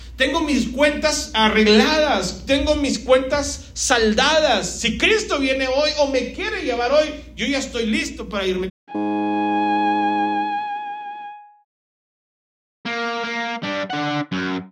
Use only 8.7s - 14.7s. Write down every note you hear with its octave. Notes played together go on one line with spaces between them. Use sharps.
G#2 G#5
A#3
A#3
G3 D4
D4 F#5
F#2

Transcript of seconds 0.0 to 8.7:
Tengo mis cuentas arregladas, tengo mis cuentas saldadas. Si Cristo viene hoy o me quiere llevar hoy, yo ya estoy listo para irme